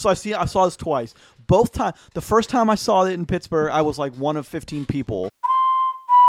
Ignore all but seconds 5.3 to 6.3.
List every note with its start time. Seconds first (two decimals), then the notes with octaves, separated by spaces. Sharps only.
5.44 B5
5.48 C6
6.09 B5